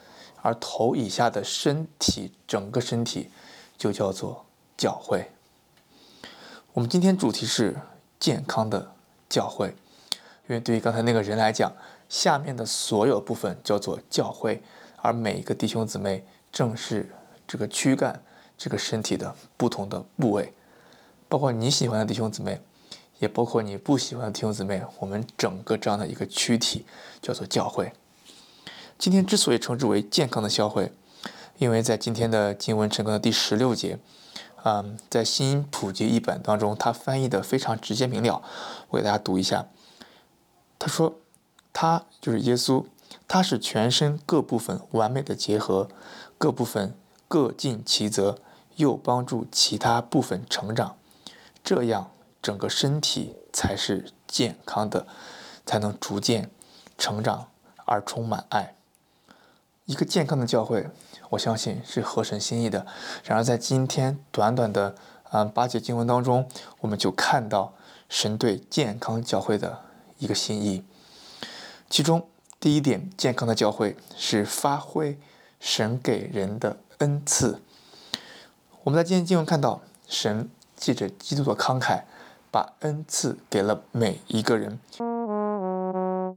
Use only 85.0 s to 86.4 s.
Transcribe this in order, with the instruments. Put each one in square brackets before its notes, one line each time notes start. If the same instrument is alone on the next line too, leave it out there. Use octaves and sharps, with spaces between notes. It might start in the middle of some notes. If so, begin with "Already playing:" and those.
Already playing: [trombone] A#3
G#3
F#3
F#3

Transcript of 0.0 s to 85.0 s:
而头以下的身体，整个身体就叫做教会。我们今天主题是健康的教会，因为对于刚才那个人来讲。下面的所有部分叫做教会，而每一个弟兄姊妹正是这个躯干、这个身体的不同的部位，包括你喜欢的弟兄姊妹，也包括你不喜欢的弟兄姊妹。我们整个这样的一个躯体叫做教会。今天之所以称之为健康的教会，因为在今天的经文晨更的第十六节，嗯，在新普及译本当中，它翻译的非常直接明了。我给大家读一下，他说。他就是耶稣，他是全身各部分完美的结合，各部分各尽其责，又帮助其他部分成长，这样整个身体才是健康的，才能逐渐成长而充满爱。一个健康的教会，我相信是合神心意的。然而在今天短短的啊八节经文当中，我们就看到神对健康教会的一个心意。其中第一点，健康的教会是发挥神给人的恩赐。我们在今天经文看到，神借着基督的慷慨，把恩赐给了每一个人，